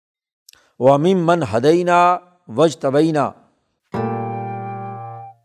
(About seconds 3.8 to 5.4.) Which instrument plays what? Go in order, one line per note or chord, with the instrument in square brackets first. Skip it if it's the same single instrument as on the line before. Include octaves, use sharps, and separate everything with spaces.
[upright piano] A#2 [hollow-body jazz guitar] G3 A3 [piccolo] G5